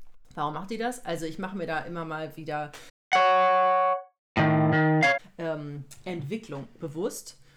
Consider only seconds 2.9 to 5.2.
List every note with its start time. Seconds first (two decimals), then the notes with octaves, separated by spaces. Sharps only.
3.13 C#5 F#5
4.37 A2 D#3
4.73 D#3
5.03 C#5 F5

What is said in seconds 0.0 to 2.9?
Warum macht ihr das? Also ich mache mir da immer mal wieder